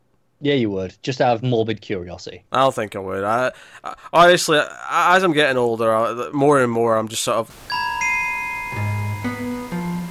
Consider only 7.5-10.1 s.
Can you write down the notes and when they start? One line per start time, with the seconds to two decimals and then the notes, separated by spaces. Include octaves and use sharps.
7.70 A#5 B5 G#6
8.01 C7 D#7
8.72 C2 G#2
9.24 B3
9.72 F3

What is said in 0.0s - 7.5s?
yeah you would just out of morbid curiosity I don't think I would. I, I honestly, I- as I'm getting older, I, more and more, I'm just sort of